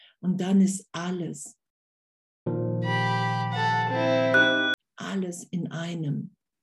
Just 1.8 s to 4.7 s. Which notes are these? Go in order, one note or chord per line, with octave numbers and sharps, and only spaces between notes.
A#2 D#3 F3
G4 B5
A4 F#5
C4 E4
D#4 G4 F#6